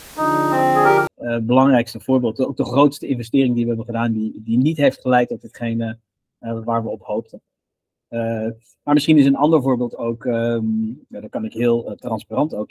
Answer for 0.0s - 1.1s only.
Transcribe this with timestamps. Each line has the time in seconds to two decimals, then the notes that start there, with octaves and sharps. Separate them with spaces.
0.17 D3 F3 G#3 D4 D#4
0.51 C4
0.75 G#4
0.84 G4 A#4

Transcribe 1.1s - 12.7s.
belangrijkste voorbeeld. Ook de grootste investering die we hebben gedaan, die, die niet heeft geleid tot hetgene waar we op hoopten. Uh, maar misschien is een ander voorbeeld ook, um, ja, daar kan ik heel transparant ook